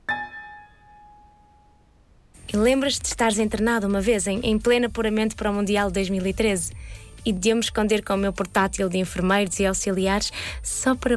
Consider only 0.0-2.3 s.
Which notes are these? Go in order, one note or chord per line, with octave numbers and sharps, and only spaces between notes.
G#5 A6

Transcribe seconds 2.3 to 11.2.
Lembras-te de estares internado uma vez em, em pleno apuramento para o Mundial de 2013 e de eu me esconder com o meu portátil de enfermeiros e auxiliares só para